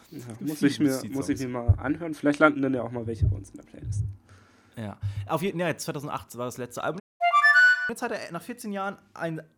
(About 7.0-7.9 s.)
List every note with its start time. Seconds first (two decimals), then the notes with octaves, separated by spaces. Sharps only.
7.21 F5
7.32 D6
7.43 A6
7.54 F#6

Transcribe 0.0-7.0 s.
Ja, muss, ich mir, muss ich mir mal anhören. Vielleicht landen dann ja auch mal welche bei uns in der Playlist. Ja. Auf jeden ja, 2008 war das letzte Album.